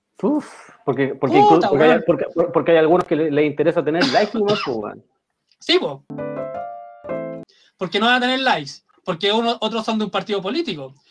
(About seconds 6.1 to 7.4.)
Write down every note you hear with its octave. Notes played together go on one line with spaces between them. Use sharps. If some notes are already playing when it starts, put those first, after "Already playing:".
Already playing: D3 A3 C4
B4 D5
C5 E5
D5 F5
D5
E3 A3 C4 C5 E5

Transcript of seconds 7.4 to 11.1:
porque no van a tener likes, porque uno, otros son de un partido político,